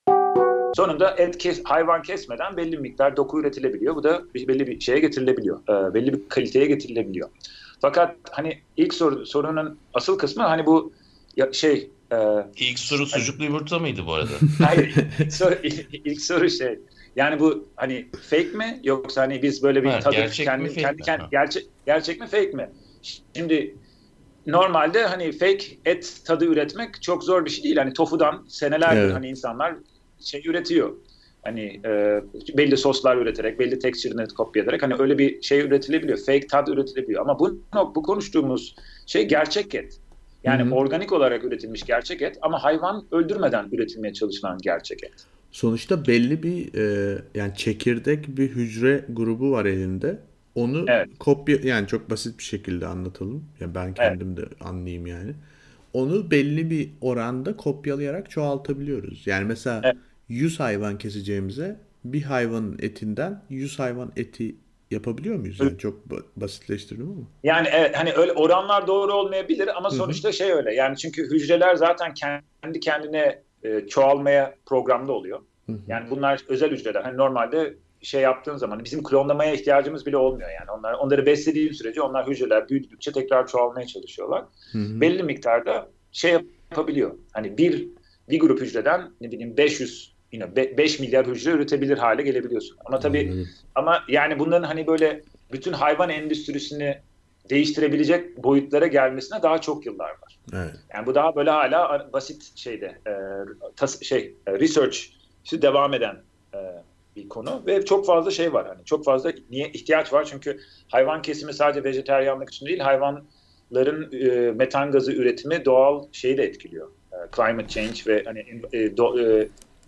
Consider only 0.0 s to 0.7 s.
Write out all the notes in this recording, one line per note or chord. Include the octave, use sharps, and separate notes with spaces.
G4 F#5
F#4 B4